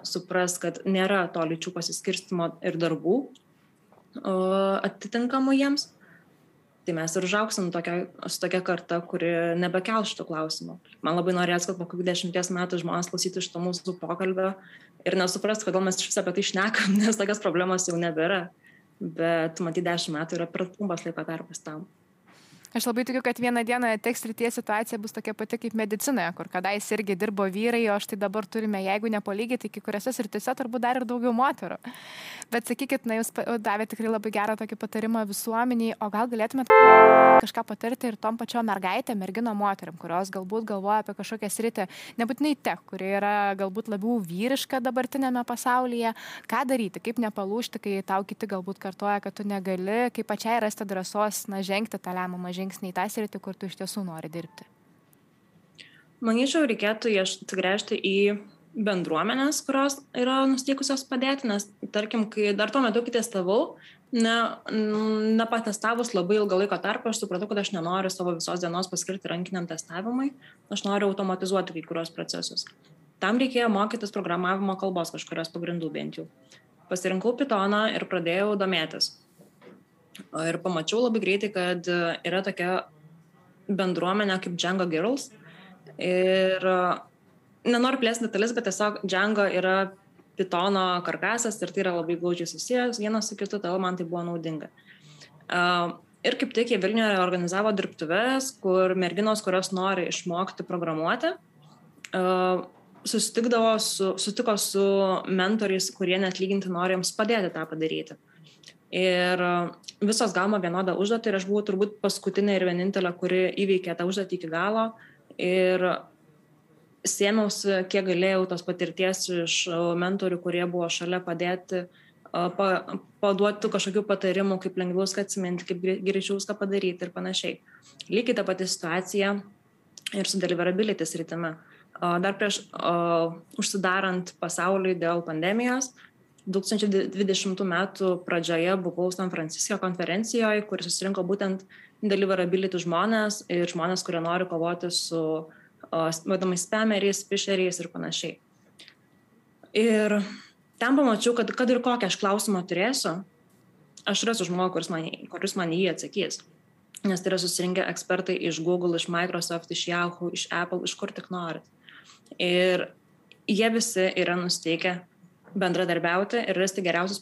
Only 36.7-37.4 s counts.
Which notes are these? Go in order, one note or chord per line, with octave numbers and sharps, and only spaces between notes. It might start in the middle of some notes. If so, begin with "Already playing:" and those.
Already playing: A4 C5
C3 F3 A3 C4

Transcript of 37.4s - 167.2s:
kažką patarti ir tom pačiom mergaitė, mergino moteriam, kurios galbūt galvoja apie kažkokią sritį, nebūtinai tech, kuri yra galbūt labiau vyriška dabartinėme pasaulyje, ką daryti, kaip nepalūšti, kai tau kiti galbūt kartoja, kad tu negali, kaip pačiai rasti drąsos, na, žengti tą lemiamą žingsnį į tą sritį sritį, kur tu iš tiesų nori dirbti? Manyčiau, reikėtų atsigręžti į bendruomenės, kurios yra nusteikusios padėti, nes, tarkim, kai dar tuo metu testavau, ne, nepatestavus labai ilgą laiko tarpą, aš supratau, kad aš nenoriu savo visos dienos paskirti rankiniam testavimui, aš noriu automatizuoti kai kurios procesus. Tam reikėjo mokytis programavimo kalbos kažkurios pagrindų bent jau. Pasirinkau Pythoną ir pradėjau domėtis. Ir pamačiau labai greitai, kad yra tokia bendruomenę kaip Django Girls. Ir e, nenoriu plėsti detalės, bet tiesiog Django yra Pytono karkasas ir tai yra labai glaudžiai susijęs vienas su kitu, todėl man tai buvo naudinga. Uh, ir kaip tik jie Vilniuje organizavo dirbtuves, kur merginos, kurios nori išmokti programuoti, uh, susitikdavo su, sutiko su mentoriais, kurie net lyginti nori jiems padėti tą padaryti. Ir visos gavo vienodą užduotį ir aš buvau turbūt paskutinė ir vienintelė, kuri įveikė tą užduotį iki galo. Ir sėmiausi, kiek galėjau tos patirties iš mentorių, kurie buvo šalia padėti, pa, paduoti kažkokių patarimų, kaip lengviau viską atsiminti, kaip greičiau viską padaryti ir panašiai. Lygiai ta pati situacija ir su deliverability sritime. Dar prieš o, užsidarant pasauliui dėl pandemijos, 2020 metų pradžioje buvau San Franciske konferencijoje, kur susirinko būtent deliverability žmonės ir žmonės, kurie nori kovoti su vadinamais spameriais, fisheriais ir panašiai. Ir ten pamačiau, kad kad ir kokią aš klausimą turėsiu, aš rasiu žmogų, kuris man, kuris man jį atsakys. Nes tai yra susirinkę ekspertai iš Google, iš Microsoft, iš Yahoo, iš Apple, iš kur tik norit. Ir jie visi yra nusteikę bendradarbiauti ir rasti geriausius